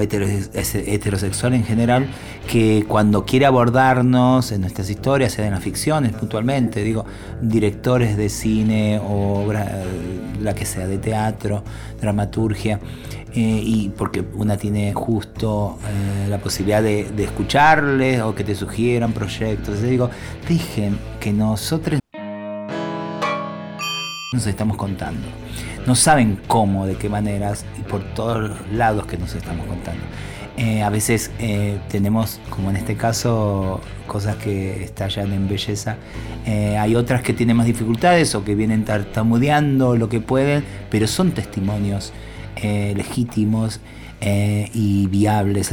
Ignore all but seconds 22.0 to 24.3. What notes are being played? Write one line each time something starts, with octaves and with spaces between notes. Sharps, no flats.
G#2 D#4
C#3 E3 E4
C#4 D5 C#6
D6 D#7 G7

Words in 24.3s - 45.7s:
nos estamos contando. No saben cómo, de qué maneras y por todos los lados que nos estamos contando. Eh, a veces eh, tenemos, como en este caso, cosas que estallan en belleza. Eh, hay otras que tienen más dificultades o que vienen tartamudeando lo que pueden, pero son testimonios legítimos y viables.